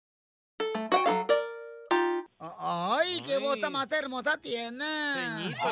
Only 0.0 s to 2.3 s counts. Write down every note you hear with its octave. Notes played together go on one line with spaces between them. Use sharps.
A4
A3
F#4 F#5 G5
F#3 D#4 A4 F5
A#4 D5
D#4 F4 G4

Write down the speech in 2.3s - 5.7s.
Ay, qué voz tan más hermosa tiene. Ay,